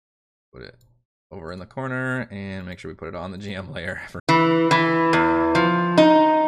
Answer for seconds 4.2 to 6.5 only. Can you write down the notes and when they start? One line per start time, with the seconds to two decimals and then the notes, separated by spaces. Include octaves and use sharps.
4.29 E3
4.71 E3
5.13 E2
5.55 F3
5.98 D#4